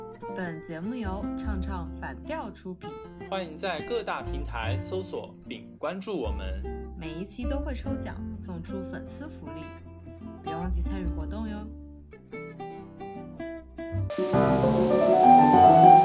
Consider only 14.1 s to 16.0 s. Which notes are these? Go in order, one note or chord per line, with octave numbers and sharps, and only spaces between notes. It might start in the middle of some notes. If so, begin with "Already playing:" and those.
Already playing: D5
F#3
C2
C2
D2 C5
F#3
F#3 D5
E5
F#3 F#5
E2 G5
D3 A5
F#2 F#5
E3 E5
F#5
F#3 G5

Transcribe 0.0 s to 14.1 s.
本节目由畅畅反调出品，欢迎在各大平台搜索并关注我们。每一期都会抽奖送出粉丝福利，别忘记参与活动哟。